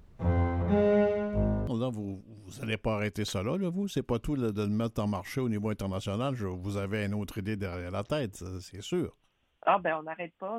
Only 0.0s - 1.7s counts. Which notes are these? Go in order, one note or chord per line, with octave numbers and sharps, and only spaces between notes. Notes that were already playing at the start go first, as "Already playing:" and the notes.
F2
G#3
G#1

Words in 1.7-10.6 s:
Vous n'allez pas arrêter ça là, vous? C'est pas tout de le mettre en marché au niveau international. vous avez une autre idée derrière la tête, c'est sûr. Ah ben on n'arrête pas.